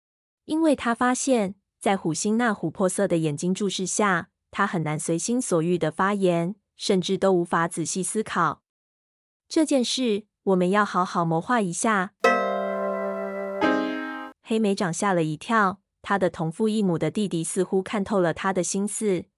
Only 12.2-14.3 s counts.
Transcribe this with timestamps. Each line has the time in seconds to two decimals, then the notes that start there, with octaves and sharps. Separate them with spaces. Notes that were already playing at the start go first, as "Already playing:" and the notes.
12.24 G3 A#4 C5 E5 F5
13.61 C4 D#4 G#4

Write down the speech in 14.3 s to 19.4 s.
黑莓长吓了一跳，他的同父异母的弟弟似乎看透了他的心思。